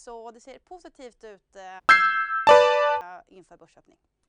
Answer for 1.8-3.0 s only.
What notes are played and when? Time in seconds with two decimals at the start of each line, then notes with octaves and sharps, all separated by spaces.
1.89 E6 G6 G#6 C7
2.47 B4 D5 A5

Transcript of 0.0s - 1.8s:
Så det ser positivt ut